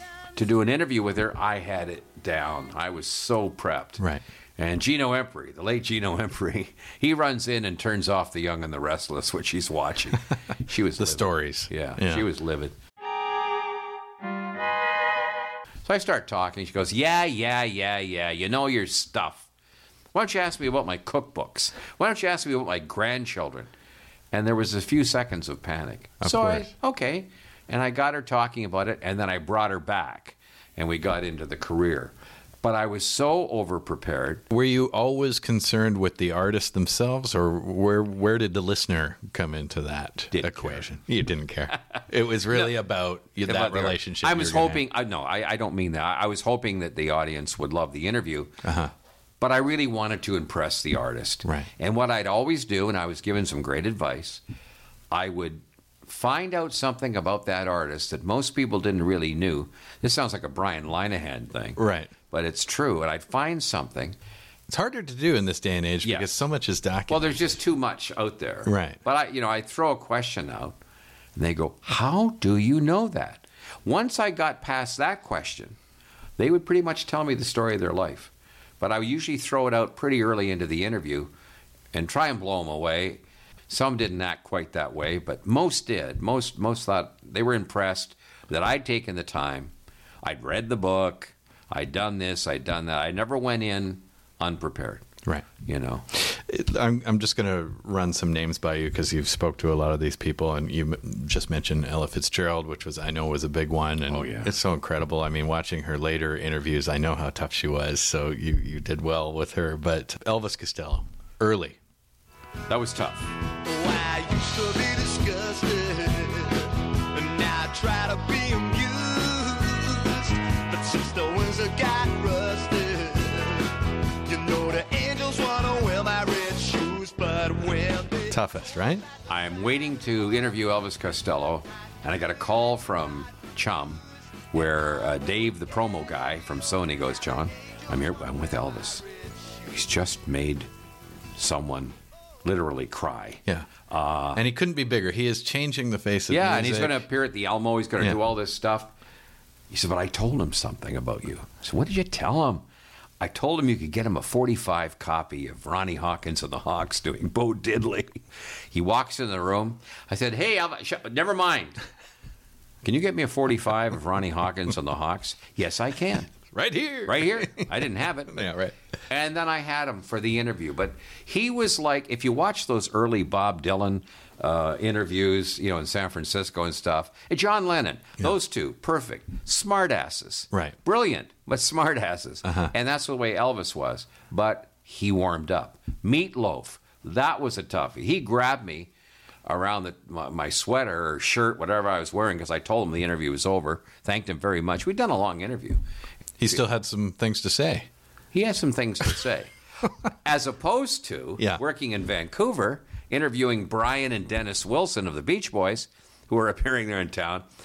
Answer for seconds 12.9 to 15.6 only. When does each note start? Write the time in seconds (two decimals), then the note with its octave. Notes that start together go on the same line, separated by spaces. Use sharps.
13.02 G#4 G5 A#5 D6
14.20 G3 F4
14.58 B4 D#5 G#5 B5 C6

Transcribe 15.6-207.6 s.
So I start talking. She goes, "Yeah, yeah, yeah, yeah. You know your stuff. Why don't you ask me about my cookbooks? Why don't you ask me about my grandchildren?" And there was a few seconds of panic. Of so course. I okay, and I got her talking about it, and then I brought her back, and we got into the career. But I was so overprepared. Were you always concerned with the artists themselves, or where where did the listener come into that Didn't equation? You didn't care. It was really about you, that about relationship. I was hoping. I no, I, I don't mean that. I was hoping that the audience would love the interview. Uh-huh. But I really wanted to impress the artist. Right. And what I'd always do, and I was given some great advice, I would find out something about that artist that most people didn't really knew. This sounds like a Brian Linehan thing, Right. But it's true. And I'd find something. It's harder to do in this day and age Yes. because so much is documented. Well, there's just too much out there. Right. But I, you know, I throw a question out, and they go, "How do you know that?" Once I got past that question, they would pretty much tell me the story of their life. But I would usually throw it out pretty early into the interview, and try and blow them away. Some didn't act quite that way, but most did. Most most thought they were impressed that I'd taken the time. I'd read the book. I'd done this. I'd done that. I never went in unprepared. Right. You know. I'm, I'm just going to run some names by you because you've spoke to a lot of these people, and you m- just mentioned Ella Fitzgerald, which was I know was a big one, and Oh, yeah. it's so incredible. I mean, watching her later interviews, I know how tough she was. So you you did well with her. But Elvis Costello, early, That was tough. Why toughest, right? I'm waiting to interview Elvis Costello, and I got a call from CHUM, where uh, Dave, the promo guy from Sony, goes, "John, I'm here. I'm with Elvis. He's just made someone literally cry. Yeah. and he couldn't be bigger. He is changing the face of yeah, and he's going to appear at the Alamo. He's going to Yeah. do all this stuff." He said, "But I told him something about you." So what did you tell him? I told him you could get him a 45 copy of Ronnie Hawkins and the Hawks doing Bo Diddley. He walks in the room. I said, "Hey, Alva, sh- never mind. Can you get me a 45 of Ronnie Hawkins and the Hawks?" Yes, I can. right here. Right here. I didn't have it. Yeah, right. And then I had him for the interview. But he was like, if you watch those early Bob Dylan uh, interviews, you know, in San Francisco and stuff, and John Lennon, those two, perfect. Smartasses. Right. Brilliant, but smartasses. Uh-huh. And that's the way Elvis was. But he warmed up. Meatloaf, that was a toughie. He grabbed me around the, my, my sweater or shirt, whatever I was wearing, because I told him the interview was over. Thanked him very much. We'd done a long interview He still had some things to say. he has some things to say. As opposed to Yeah. working in Vancouver, interviewing Brian and Dennis Wilson of the Beach Boys, who are appearing there in town.